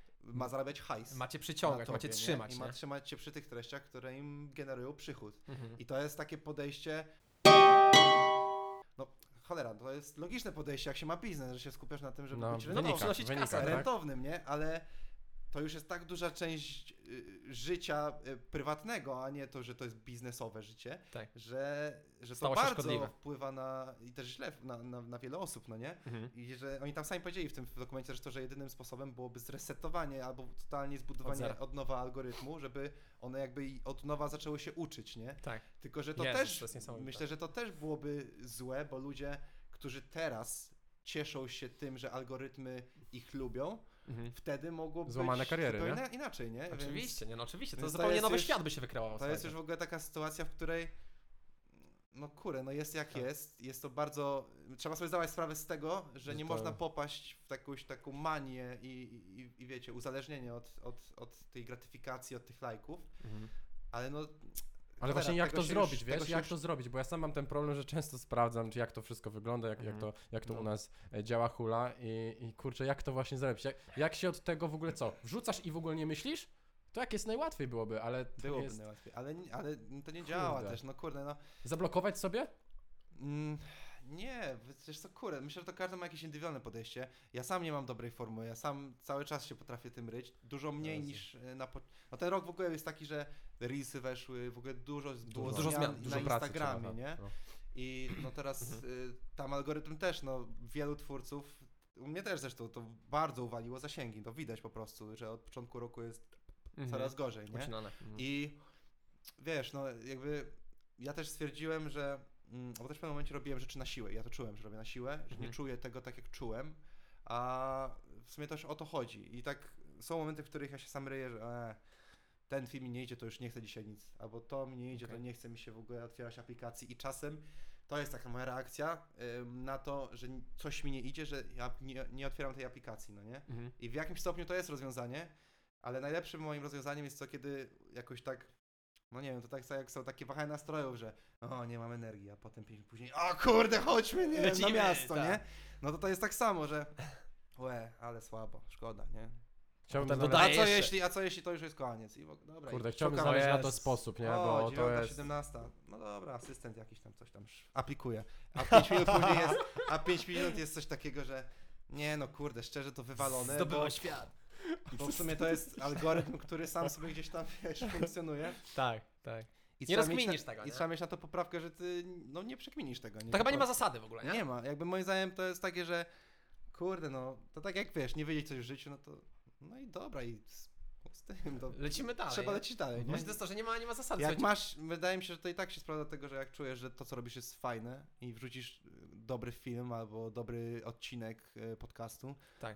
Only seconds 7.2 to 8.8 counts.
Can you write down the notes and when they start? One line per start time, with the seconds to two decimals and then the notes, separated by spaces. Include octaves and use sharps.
7.45 G4 D#5 C#6
7.93 B5 C#6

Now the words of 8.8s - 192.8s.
no cholera, to jest logiczne podejście, jak się ma biznes, że się skupiasz na tym, żeby No, być wynika, rentownym. przynosić wynika, kasę, tak? rentownym, nie? Ale to już jest tak duża część y, życia y, prywatnego, a nie to, że to jest biznesowe życie, Tak. że, że to Stało bardzo szkodliwe. wpływa na, i też źle na, na, na wiele osób, no nie? Mhm. I że oni tam sami powiedzieli w tym dokumencie zresztą, że jedynym sposobem byłoby zresetowanie albo totalnie Od zbudowanie zera. od, nowa algorytmu, żeby one jakby od nowa zaczęły się uczyć, nie? Tak. Tylko, że to też, to myślę, że to też byłoby złe, bo ludzie, którzy teraz cieszą się tym, że algorytmy ich lubią, Mhm. wtedy mogło Złamane być kariery, zupełnie nie? inaczej, nie? Oczywiście, nie no oczywiście, to więc to zupełnie nowy już- świat by się wykreował. Więc to jest już w ogóle taka sytuacja, w której no kurę, no jest jak Tak. jest, jest to bardzo, trzeba sobie zdawać sprawę z tego, że Że nie to- można popaść w jakąś taką manię i, i, i wiecie, uzależnienie od, od, od tej gratyfikacji, od tych lajków, Mhm. ale no... Ale właśnie jak to zrobić, już, wiesz? Jak już- to zrobić? Bo ja sam mam ten problem, że często sprawdzam, czy jak to wszystko wygląda, jak, jak Mhm. to, jak to No. u nas e, działa hula i, i kurczę, jak to właśnie zrobić? Jak, jak się od tego w ogóle co? Wrzucasz i w ogóle nie myślisz? To jak jest najłatwiej byłoby, ale to Byłoby jest... najłatwiej, ale, ale to nie działa Kurde. też, no kurde, no... Zablokować sobie? Mm, nie, wiesz co, kurde, myślę, że to każdy ma jakieś indywidualne podejście. Ja sam nie mam dobrej formuły, ja sam cały czas się potrafię tym ryć, dużo mniej Jezu. niż e, na... Po... No ten rok w ogóle jest taki, że reelsy weszły, w ogóle dużo, było Dużo zmian, zmian, na Dużo pracy Instagramie, trzeba, nie? no. I no teraz y, tam algorytm też, no wielu twórców, u mnie też zresztą to bardzo uwaliło zasięgi, to widać po prostu, że od początku roku jest Mhm. coraz gorzej, nie? Mhm. I wiesz, no jakby ja też stwierdziłem, że. Mm, Bo też w pewnym momencie robiłem rzeczy na siłę. Ja to czułem, że robię na siłę, że nie Mhm. czuję tego tak, jak czułem. A w sumie też o to chodzi. I tak są momenty, w których ja się sam ryję, że e, ten film mi nie idzie, to już nie chcę dzisiaj nic. Albo to mi nie idzie, to Okej. nie chce mi się w ogóle otwierać aplikacji. I czasem to jest taka moja reakcja ym, na to, że coś mi nie idzie, że ja nie, nie otwieram tej aplikacji, no nie? Mhm. I w jakimś stopniu to jest rozwiązanie, ale najlepszym moim rozwiązaniem jest to, kiedy jakoś tak, no nie wiem, to tak jak są takie wahania nastrojów, że o, nie mam energii, a potem pięć minut później, o kurde, chodźmy, nie, Lecimy, na miasto, tak. nie? No to to jest tak samo, że łe, ale słabo, szkoda, nie? Chciałbym Potem znaleźć, A dodaję co, jeszcze. jeśli, a co jeśli to już jest koniec? I w ogóle, dobra, kurde, i chciałbym szukam- znaleźć na to sposób, nie, o, bo to 9, jest... 17. No dobra, asystent jakiś tam coś tam sz- aplikuje. A 5 minut później jest, a 5 minut jest coś takiego, że nie no kurde, szczerze to wywalone, bo, Zdobyło świat. Bo w sumie to jest algorytm, który sam sobie gdzieś tam wiesz, funkcjonuje. Tak, tak. I Nie trzeba mieć rozkminisz na, tego, I nie? trzeba mieć na to poprawkę, że ty no nie przekminisz tego. To chyba nie ma zasady w ogóle, nie? Nie ma. Jakby moim zdaniem to jest takie, że kurde no, to tak jak wiesz, nie wiedzieć coś w życiu, no to no i dobra i z, z tym to Lecimy dalej. trzeba lecieć dalej, nie? Właśnie to jest to, że nie ma, nie ma zasady. Jak Słuchajcie, masz, wydaje mi się, że to i tak się sprawdza tego, że jak czujesz, że to co robisz jest fajne i wrzucisz y, dobry film albo dobry odcinek y, podcastu, Tak.